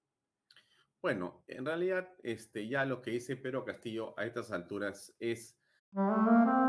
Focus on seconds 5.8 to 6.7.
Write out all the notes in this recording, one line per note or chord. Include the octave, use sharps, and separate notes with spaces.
G3
A3
A#3
C4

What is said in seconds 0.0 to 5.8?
Bueno, en realidad, este, ya lo que dice Pedro Castillo a estas alturas es